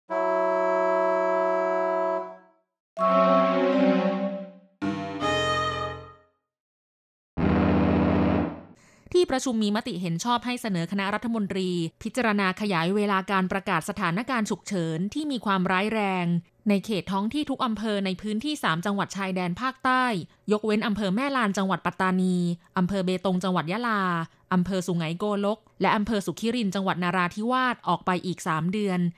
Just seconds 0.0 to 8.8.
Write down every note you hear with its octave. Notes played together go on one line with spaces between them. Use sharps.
F#3 E4
F#3 C4 C#4 E5 C#6 E6
G3 D5
G2 D#3
F1 G#4 D#5
E2 G2